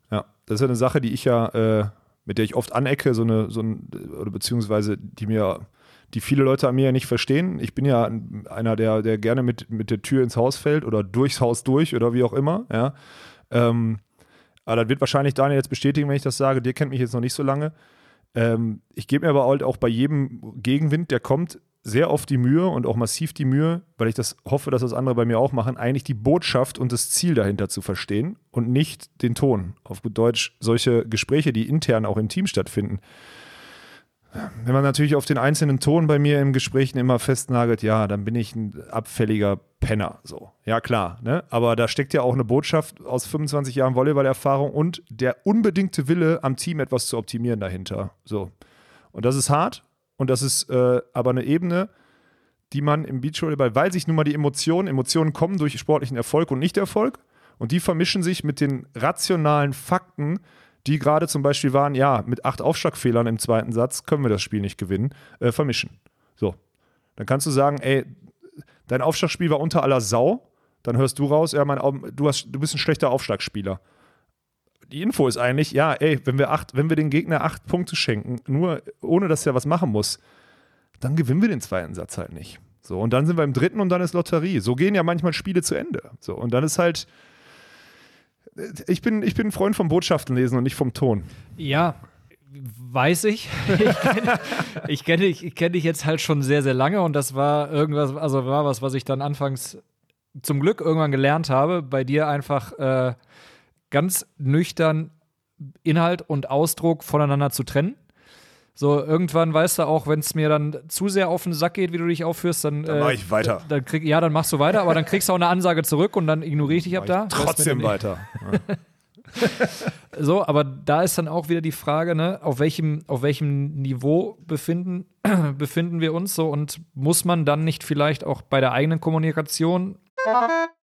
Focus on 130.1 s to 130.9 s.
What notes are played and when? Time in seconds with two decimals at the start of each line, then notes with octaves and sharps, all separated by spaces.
130.18 C5
130.26 A3
130.33 B3
130.41 A#3
130.48 E4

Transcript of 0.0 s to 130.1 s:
Ja, das ist ja eine Sache, die ich ja, äh, mit der ich oft anecke, so eine, so ein, oder beziehungsweise die mir, die viele Leute an mir ja nicht verstehen. Ich bin ja einer, der, der gerne mit, mit der Tür ins Haus fällt oder durchs Haus durch oder wie auch immer, ja. Ähm, aber das wird wahrscheinlich Daniel jetzt bestätigen, wenn ich das sage. Der kennt mich jetzt noch nicht so lange. Ähm, ich gebe mir aber halt auch bei jedem Gegenwind, der kommt, sehr oft die Mühe und auch massiv die Mühe, weil ich das hoffe, dass das andere bei mir auch machen, eigentlich die Botschaft und das Ziel dahinter zu verstehen und nicht den Ton. Auf gut Deutsch solche Gespräche, die intern auch im Team stattfinden. Wenn man natürlich auf den einzelnen Ton bei mir im Gespräch immer festnagelt, ja, dann bin ich ein abfälliger Penner. So, ja klar, ne? Aber da steckt ja auch eine Botschaft aus 25 Jahren Volleyballerfahrung und der unbedingte Wille, am Team etwas zu optimieren dahinter. So. Und das ist hart und das ist äh, aber eine Ebene, die man im Beachvolleyball, weil sich nun mal die Emotionen, Emotionen kommen durch sportlichen Erfolg und Nichterfolg und die vermischen sich mit den rationalen Fakten, die gerade zum Beispiel waren, ja, mit acht Aufschlagfehlern im zweiten Satz können wir das Spiel nicht gewinnen, äh, vermischen. So. Dann kannst du sagen, ey, dein Aufschlagspiel war unter aller Sau. Dann hörst du raus, ja, mein, du, hast, du bist ein schlechter Aufschlagspieler. Die Info ist eigentlich, ja, ey, wenn wir, acht, wenn wir den Gegner acht Punkte schenken, nur ohne dass er was machen muss, dann gewinnen wir den zweiten Satz halt nicht. So, und dann sind wir im dritten und dann ist Lotterie. So gehen ja manchmal Spiele zu Ende. So, und dann ist halt, ich bin, ich bin ein Freund vom Botschaften lesen und nicht vom Ton. Ja, weiß ich. Ich kenne ich kenn, dich jetzt halt schon sehr, sehr lange und das war irgendwas, also war was, was ich dann anfangs zum Glück irgendwann gelernt habe, bei dir einfach äh, ganz nüchtern Inhalt und Ausdruck voneinander zu trennen. So, irgendwann weißt du auch, wenn es mir dann zu sehr auf den Sack geht, wie du dich aufführst, dann. Dann mach ich weiter. Dann krieg, ja, dann machst du weiter, aber dann kriegst du auch eine Ansage zurück und dann ignoriere ich dich ab da. Trotzdem weiter. so, aber da ist dann auch wieder die Frage, ne, auf welchem, auf welchem Niveau befinden, befinden wir uns so und muss man dann nicht vielleicht auch bei der eigenen Kommunikation